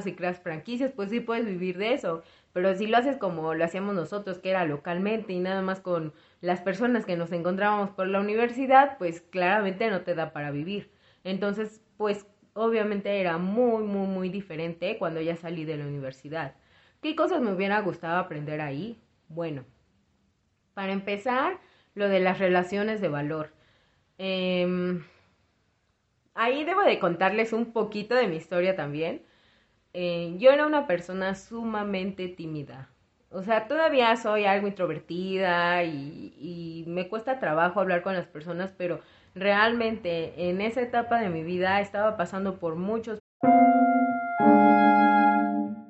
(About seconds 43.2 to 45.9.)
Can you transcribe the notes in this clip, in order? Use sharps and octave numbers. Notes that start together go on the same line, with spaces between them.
B3 C4 F5
G#3 A3 D4 G#5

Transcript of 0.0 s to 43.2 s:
y creas franquicias, pues sí puedes vivir de eso. Pero si lo haces como lo hacíamos nosotros, que era localmente y nada más con las personas que nos encontrábamos por la universidad, pues claramente no te da para vivir. Entonces, pues obviamente era muy, muy, muy diferente cuando ya salí de la universidad. ¿Qué cosas me hubiera gustado aprender ahí? Bueno, para empezar, lo de las relaciones de valor. Em, ahí debo de contarles un poquito de mi historia también. Eh, yo era una persona sumamente tímida. O sea, todavía soy algo introvertida y, y, me cuesta trabajo hablar con las personas, pero realmente en esa etapa de mi vida estaba pasando por muchos